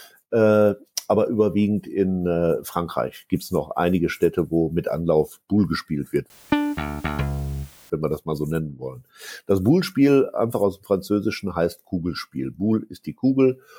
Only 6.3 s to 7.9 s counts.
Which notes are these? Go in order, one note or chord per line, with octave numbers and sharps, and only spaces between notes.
D4
D2
D2
C#2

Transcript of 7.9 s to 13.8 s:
wenn wir das mal so nennen wollen. Das Boule-Spiel, einfach aus dem Französischen, heißt Kugelspiel. Boule ist die Kugel